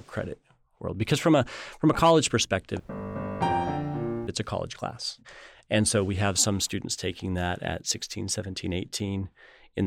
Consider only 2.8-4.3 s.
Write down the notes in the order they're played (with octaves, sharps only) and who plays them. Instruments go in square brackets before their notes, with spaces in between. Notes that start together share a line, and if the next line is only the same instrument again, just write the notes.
[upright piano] G1
G1
F2 G5 A#5
D3
A#2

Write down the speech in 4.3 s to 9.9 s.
it's a college class. And so we have some students taking that at 16, 17, 18 in